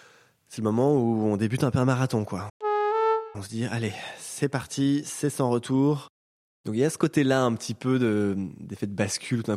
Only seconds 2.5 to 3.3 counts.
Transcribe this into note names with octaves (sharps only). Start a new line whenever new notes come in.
G#4
A4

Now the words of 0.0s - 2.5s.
c'est le moment où on débute un peu un marathon, quoi.